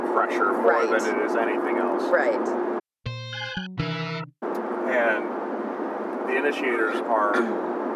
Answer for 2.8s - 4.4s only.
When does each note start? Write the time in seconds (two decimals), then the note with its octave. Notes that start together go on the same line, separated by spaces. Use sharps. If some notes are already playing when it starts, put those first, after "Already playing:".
3.06 A#2 C5
3.33 G#5 F#6 G6
3.57 F#3
3.79 C3 D#3 E3 D4 A#4 E5